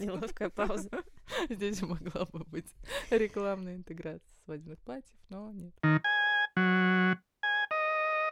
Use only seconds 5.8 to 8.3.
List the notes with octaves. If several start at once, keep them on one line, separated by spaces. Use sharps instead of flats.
D#3
G#5
F#3
G#5
D#5